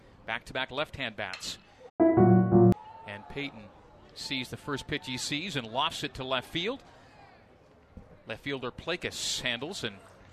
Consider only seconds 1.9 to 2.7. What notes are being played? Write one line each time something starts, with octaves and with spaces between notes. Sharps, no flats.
E4
A#2 F#3 F#4
A#2 F#3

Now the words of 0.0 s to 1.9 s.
back to back left hand bats.